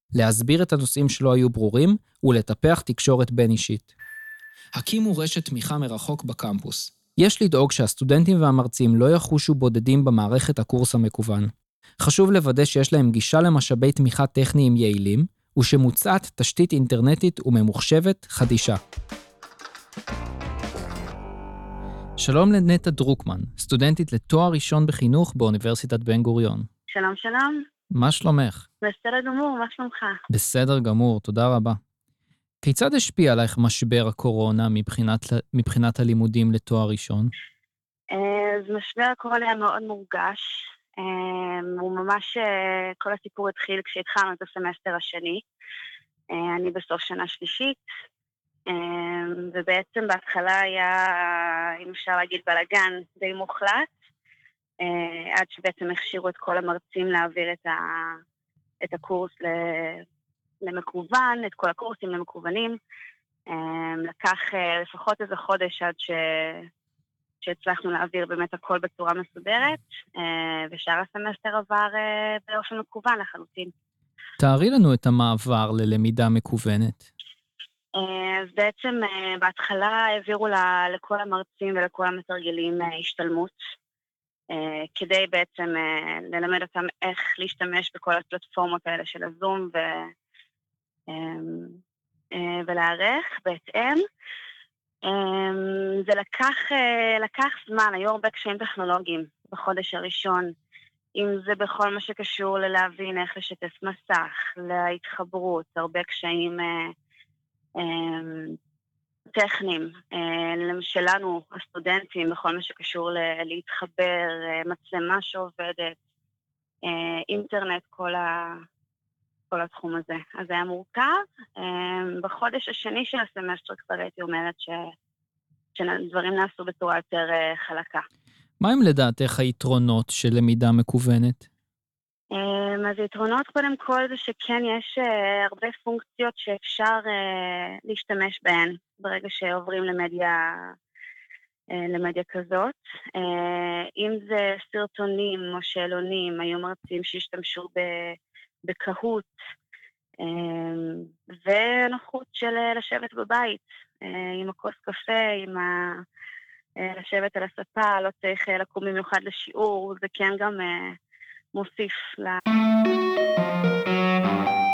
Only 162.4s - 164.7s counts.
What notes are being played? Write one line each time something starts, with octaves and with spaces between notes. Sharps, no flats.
A3
F#4
D#5
F3
A#4
F#3
G2
G5